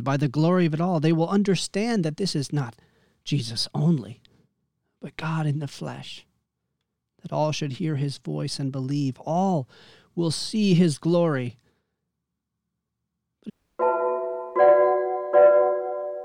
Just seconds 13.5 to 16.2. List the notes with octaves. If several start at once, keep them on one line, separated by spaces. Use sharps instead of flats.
F#4 B4 E5 A5
F#4 B4 D5 F#5
F#4 B4 D5 F#5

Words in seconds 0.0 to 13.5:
by the glory of it all. They will understand that this is not Jesus only, but God in the flesh. That all should hear his voice and believe. All will see his glory but